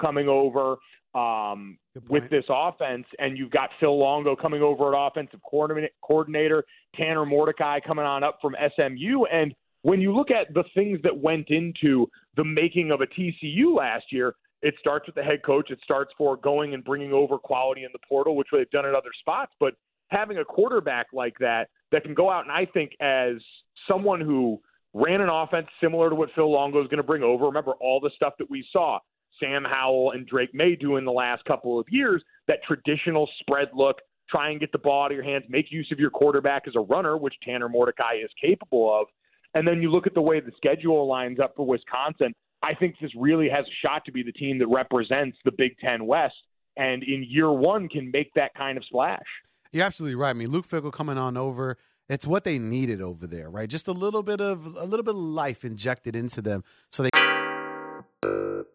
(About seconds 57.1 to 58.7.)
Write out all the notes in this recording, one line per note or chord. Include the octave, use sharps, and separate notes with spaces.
D#3 A#3 C#4 G4 B4
G1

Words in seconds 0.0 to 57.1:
coming over um, with this offense, and you've got Phil Longo coming over at offensive coordinator, Tanner Mordecai coming on up from SMU. And when you look at the things that went into the making of a TCU last year, it starts with the head coach. It starts for going and bringing over quality in the portal, which they've done at other spots. But having a quarterback like that that can go out and I think as someone who ran an offense similar to what Phil Longo is going to bring over. Remember all the stuff that we saw Sam Howell and Drake Maye do in the last couple of years, that traditional spread look, try and get the ball out of your hands, make use of your quarterback as a runner, which Tanner Mordecai is capable of. And then you look at the way the schedule lines up for Wisconsin. I think this really has a shot to be the team that represents the Big Ten West and in year one can make that kind of splash. You're absolutely right. I mean, Luke Fickell coming on over. It's what they needed over there, right? Just a little bit of a little bit of life injected into them so they